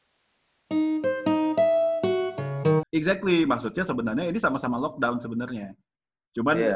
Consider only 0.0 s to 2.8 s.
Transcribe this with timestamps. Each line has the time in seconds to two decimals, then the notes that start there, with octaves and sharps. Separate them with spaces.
0.71 D#4
1.04 C5
1.26 D#4
1.57 E5
2.03 F#4
2.38 C#3
2.65 D#3